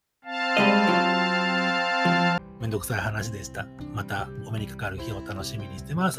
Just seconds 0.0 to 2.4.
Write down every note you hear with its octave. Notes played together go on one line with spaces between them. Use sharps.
C4 F5 A5
G3 G#3 D#5
F#3 F4
F3